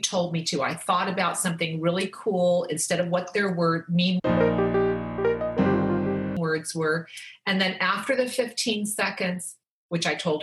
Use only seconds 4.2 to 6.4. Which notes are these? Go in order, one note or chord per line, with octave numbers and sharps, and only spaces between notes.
A#1 A#2 F3 D#4 C5
C5
A#4
G4
G4
G4
A#4
D#5
G1 G2 D#3 C4 A#4
G4
F4
G4
F4
G4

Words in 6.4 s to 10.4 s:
words were. And then after the 15 seconds, which I told